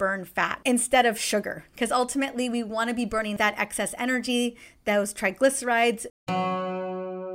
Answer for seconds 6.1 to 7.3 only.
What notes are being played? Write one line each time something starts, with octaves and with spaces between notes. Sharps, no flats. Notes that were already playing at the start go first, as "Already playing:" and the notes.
F#3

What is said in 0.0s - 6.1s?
burn fat instead of sugar? Because ultimately, we want to be burning that excess energy, those triglycerides.